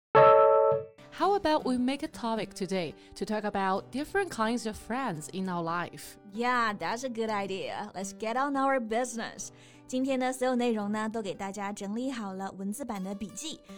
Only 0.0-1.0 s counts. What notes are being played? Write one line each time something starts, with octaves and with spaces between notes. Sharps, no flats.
A4 C#5 D#5 E6